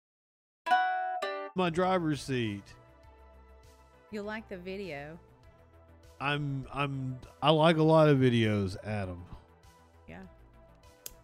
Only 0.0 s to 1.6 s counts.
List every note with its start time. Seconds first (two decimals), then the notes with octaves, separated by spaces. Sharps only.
0.66 E4 F#4
1.22 D4 G4